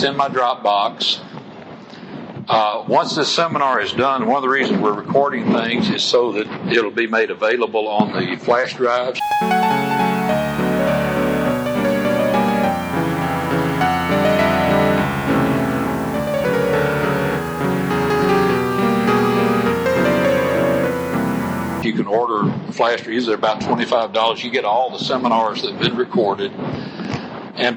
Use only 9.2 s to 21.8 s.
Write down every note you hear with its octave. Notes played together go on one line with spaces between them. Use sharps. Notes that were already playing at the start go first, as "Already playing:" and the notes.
Already playing: G#5
G#5
F#3 A3
F#5
A5
C#3 G#5
A5
F#3 A3 G#5
D2 D#5
D3 F#3 B3
C#5
D2 D5
D3 F#3 B3
B2 C#5
D5
G3 A#3 D4
C#5
B2 D5
D#5
G3 A#3 D4 G#5
G#5
F2 G5
C#3 E3
F2
C#3 E3
F2 F#5
D3 G3 D5
D#5
F2 E5
D3 G3
C#2
C3 E3 A3 C#4
C#2
C3 E3 A3 C#4
D2 D5
D5
C#5
C#3 F#3 B4
A#4
D2 A4
C#3 F#3 G#4
E2
C#3 F#3
E2 G#4
G#4
C#3 F#3
G4
B2
G3 A#3
B2 G#4
G3 A#3
F2 A#4
C5
C#3 F#3 B3 E4
D5
F2 C#5
C#3 F#3 B3 E4
F2 B4
C3 E3 G3 A#3
F2